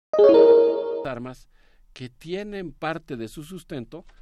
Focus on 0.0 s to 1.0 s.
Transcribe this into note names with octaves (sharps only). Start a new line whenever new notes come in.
D#5
G#4
C#5
E4
A#4